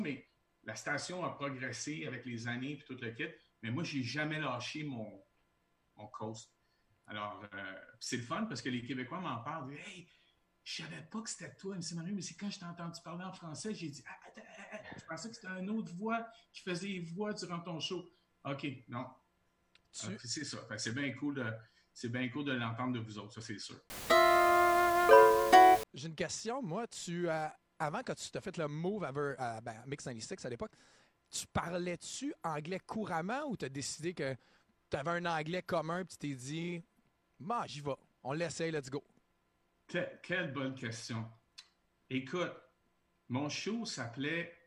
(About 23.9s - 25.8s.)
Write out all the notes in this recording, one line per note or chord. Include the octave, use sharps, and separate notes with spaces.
F4 D#5 E5
A4 C#5 B5
E4 F#4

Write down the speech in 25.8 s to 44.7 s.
J'ai une question. Moi, tu as- avant que tu t'as fait le move à, à, ben, à Mix 96 à l'époque, tu parlais-tu anglais couramment ou tu as décidé que tu avais un anglais commun et tu t'es dit, bah, j'y vais. On l'essaye, let's go. Que- quelle bonne question. Écoute, mon show s'appelait.